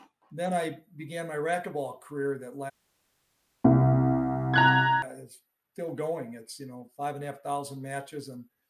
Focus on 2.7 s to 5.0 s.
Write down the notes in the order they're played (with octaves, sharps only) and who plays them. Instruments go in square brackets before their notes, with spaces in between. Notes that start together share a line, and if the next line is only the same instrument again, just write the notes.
[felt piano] C2
[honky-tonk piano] A#5 F#6 G#6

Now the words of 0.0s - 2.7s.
then I began my racquetball career that